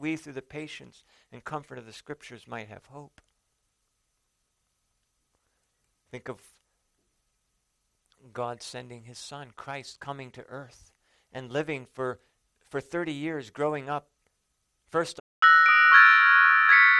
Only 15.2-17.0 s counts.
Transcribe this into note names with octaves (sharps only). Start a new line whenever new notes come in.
E6 F#6 A#6
D#6 D7
C#6 F6 G#6 A6
G#6 A6 B6 C#7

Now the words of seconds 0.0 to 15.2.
we, through the patience and comfort of the Scriptures, might have hope. Think of God sending his Son, Christ, coming to earth and living for, for 30 years, growing up, first